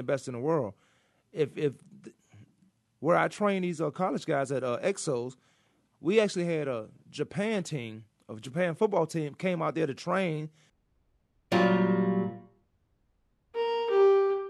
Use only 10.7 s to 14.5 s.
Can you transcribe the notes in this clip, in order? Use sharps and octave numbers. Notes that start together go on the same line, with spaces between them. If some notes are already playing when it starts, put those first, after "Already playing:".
A#2 F#3 G3 F4 G4
A#4
G4